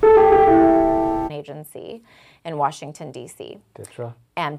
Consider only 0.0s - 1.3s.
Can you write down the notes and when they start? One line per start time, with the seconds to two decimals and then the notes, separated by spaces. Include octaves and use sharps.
0.03 A4
0.17 G4
0.32 G4
0.47 E4